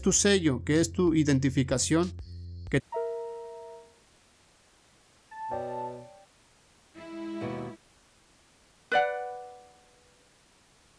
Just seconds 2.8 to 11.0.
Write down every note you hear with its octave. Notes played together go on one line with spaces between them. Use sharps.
A#4 E5 A#5
A5
B2 C#5 D5 G5
G#3 E4
D#2 B2
B4 D5 F#5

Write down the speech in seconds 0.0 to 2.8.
tu sello, que es tu identificación, que